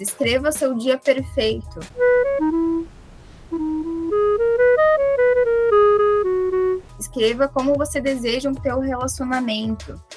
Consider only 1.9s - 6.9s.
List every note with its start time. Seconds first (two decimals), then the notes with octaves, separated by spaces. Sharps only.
1.98 B4
2.24 C#5
2.40 D#4
2.52 E4
3.52 E4
3.58 D#4
3.84 E4
4.11 G#4
4.38 A#4
4.58 B4
4.77 D#5
4.98 C#5
5.18 B4
5.35 B4
5.45 A#4
5.71 G#4
5.98 G#4
6.24 F#4
6.52 F#4